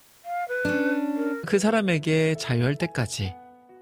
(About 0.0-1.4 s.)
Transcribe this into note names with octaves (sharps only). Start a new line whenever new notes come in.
F5
B4
C#4 D4
A#4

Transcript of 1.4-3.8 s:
그 사람에게 자유할 때까지.